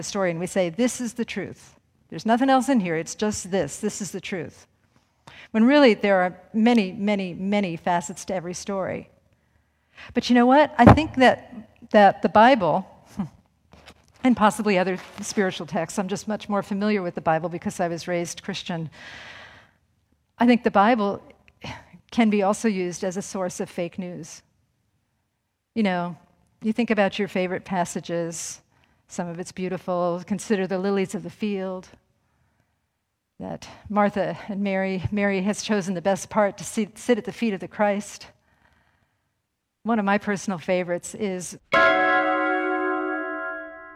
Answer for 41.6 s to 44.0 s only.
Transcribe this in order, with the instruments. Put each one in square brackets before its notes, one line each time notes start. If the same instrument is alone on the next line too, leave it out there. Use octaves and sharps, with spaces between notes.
[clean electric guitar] D#4 C#5 [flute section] F#4 F#5 [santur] E5 [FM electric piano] C6 F6 G#6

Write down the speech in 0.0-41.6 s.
story and we say, this is the truth. There's nothing else in here, it's just this. This is the truth. When really there are many, many, many facets to every story. But you know what? I think that, that the Bible, and possibly other spiritual texts, I'm just much more familiar with the Bible because I was raised Christian. I think the Bible can be also used as a source of fake news. You know, you think about your favorite passages, some of it's beautiful. Consider the lilies of the field. That Martha and Mary, Mary has chosen the best part to sit at the feet of the Christ. One of my personal favorites is